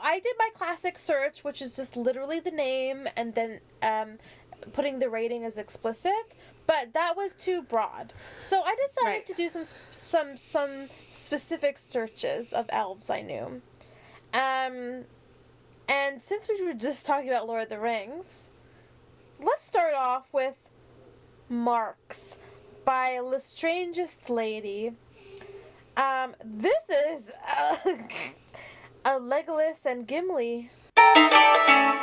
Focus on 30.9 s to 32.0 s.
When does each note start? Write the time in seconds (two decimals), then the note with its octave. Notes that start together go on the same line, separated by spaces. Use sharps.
30.97 A4 G5 A#5
31.15 D#4 E5 A#5 C6
31.31 G4 A4 D5
31.55 E5
31.68 A3 C#4